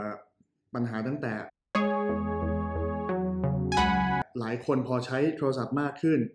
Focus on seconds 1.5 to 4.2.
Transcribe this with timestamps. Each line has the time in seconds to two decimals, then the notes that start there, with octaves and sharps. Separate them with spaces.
1.75 G#3 G#4 C#5
2.09 E2
2.42 E2
2.75 E2
3.09 F#3
3.44 C#3
3.72 G#5
3.77 C#2 F#5 B5